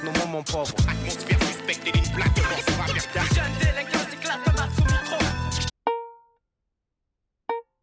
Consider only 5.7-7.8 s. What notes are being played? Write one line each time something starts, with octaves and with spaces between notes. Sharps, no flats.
A#4
A#4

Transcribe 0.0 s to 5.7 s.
nos moments pauvres. Atmosphère suspecte et d'une plaque, on se va vers Jeune délinquant, éclate un au micro.